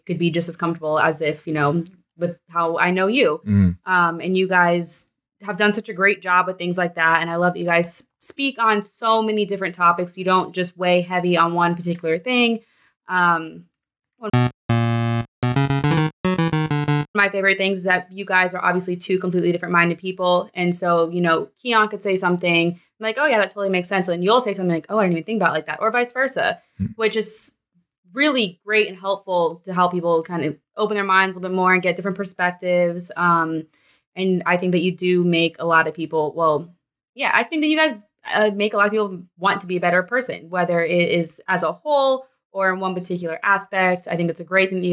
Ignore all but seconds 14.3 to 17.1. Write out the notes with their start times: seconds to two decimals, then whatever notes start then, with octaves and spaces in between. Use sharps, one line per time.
14.33 B2
14.69 A#2
15.43 B2
15.56 C#3
15.70 C#3
15.84 D3
15.91 E3
15.97 D#3
16.25 F#3
16.38 E3
16.53 D#3
16.71 D3
16.89 D3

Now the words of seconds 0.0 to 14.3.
could be just as comfortable as if, you know, with how I know you. Mm. Um, and you guys have done such a great job with things like that. And I love that you guys speak on so many different topics. You don't just weigh heavy on one particular thing. Um, one